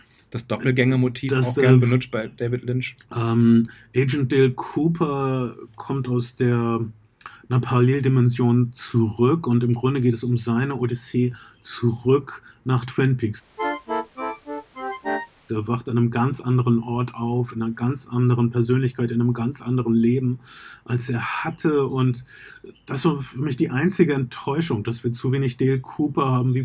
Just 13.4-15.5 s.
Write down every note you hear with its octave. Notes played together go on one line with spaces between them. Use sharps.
D4 F4 A4 C6
A#3 E4 A4
C4 E4 A4 D6
D4 A4
C4 G4 C6
C6
A3 D4 G4 A#5